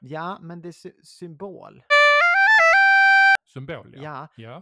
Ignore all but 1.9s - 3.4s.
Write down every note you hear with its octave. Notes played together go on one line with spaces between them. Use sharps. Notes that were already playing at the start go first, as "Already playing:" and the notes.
Already playing: D5
F5
G5
A5
E5
G5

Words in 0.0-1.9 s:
ja men det är sy- symbol.